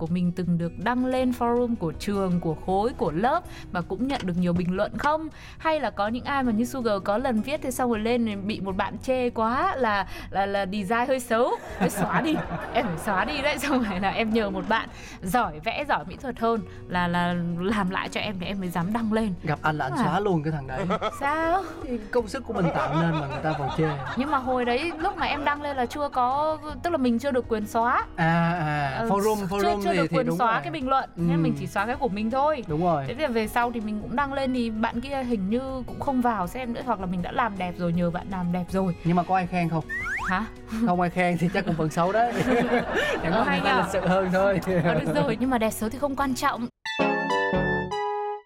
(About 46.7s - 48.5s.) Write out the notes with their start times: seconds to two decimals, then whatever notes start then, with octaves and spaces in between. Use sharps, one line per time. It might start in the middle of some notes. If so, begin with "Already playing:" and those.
46.85 A5 B6
46.99 F3 G#3 C#4
47.30 G2 B5
47.53 G1 D2 F#3
47.91 G#4 B5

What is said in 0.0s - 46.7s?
của mình từng được đăng lên forum của trường, của khối, của lớp mà cũng nhận được nhiều bình luận không? Hay là có những ai mà như Sugar có lần viết thì xong rồi lên bị một bạn chê quá là là là design hơi xấu, phải xóa đi, em phải xóa đi đấy xong rồi là em nhờ một bạn giỏi vẽ giỏi mỹ thuật hơn là là làm lại cho em để em mới mới dám đăng lên. Gặp anh là anh À. xóa luôn cái thằng đấy. Sao? Công sức của mình tạo nên mà người ta vào chê. Nhưng mà hồi đấy lúc mà em đăng lên là chưa có tức là mình chưa được quyền xóa. À à forum chưa, forum chưa thì được thì quyền đúng xóa rồi. cái bình luận Ừ. nên mình chỉ xóa cái của mình thôi. Đúng rồi. Thế thì về sau thì mình cũng đăng lên thì bạn kia hình như cũng không vào xem nữa hoặc là mình đã làm đẹp rồi nhờ bạn làm đẹp rồi. Nhưng mà có ai khen không hả? Không ai khen thì chắc cũng phần xấu đấy. Chẳng qua hay nhờ. lịch sự hơn thôi. Ờ, được rồi nhưng mà đẹp xấu thì không quan trọng.